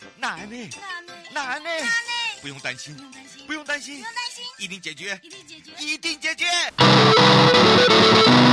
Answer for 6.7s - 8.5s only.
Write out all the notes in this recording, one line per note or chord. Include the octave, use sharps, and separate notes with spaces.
C3 D#3 G3 B4
A4
C3 D#3 G3 B4
A2 F#3 B4
A4
B4
A2 F#3 A4
A4
A4
C3 D#3 G3 B3